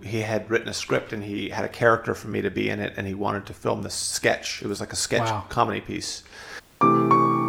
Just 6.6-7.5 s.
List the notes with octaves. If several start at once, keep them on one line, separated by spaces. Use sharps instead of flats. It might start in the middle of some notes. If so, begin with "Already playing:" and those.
C3 E3 A3 D6
C#6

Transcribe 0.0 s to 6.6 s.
He had written a script, and he had a character for me to be in it, and he wanted to film this sketch. It was like a sketch Wow. comedy piece,